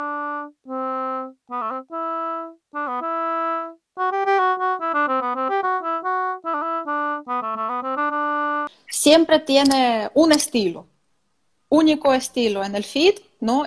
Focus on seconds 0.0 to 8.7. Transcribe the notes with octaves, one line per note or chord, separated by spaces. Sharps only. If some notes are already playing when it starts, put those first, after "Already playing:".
Already playing: D4
C4
B3
A3
C4
E4
D4
B3
E4
F#4
G4
G4
F#4
F#4
E4
D4
C4
B3
C4
G4
F#4
E4
F#4
E4
D4
E4
D4
B3
A3
A3
B3
C4
D4
D4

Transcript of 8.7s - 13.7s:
Siempre tiene un estilo, único estilo en el feed, ¿no?